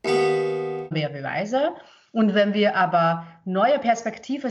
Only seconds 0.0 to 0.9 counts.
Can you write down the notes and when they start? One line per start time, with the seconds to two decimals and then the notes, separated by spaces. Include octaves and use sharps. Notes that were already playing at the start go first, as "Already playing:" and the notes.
0.05 D#2 B3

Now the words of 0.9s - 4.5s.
mehr Beweise. Und wenn wir aber neue Perspektive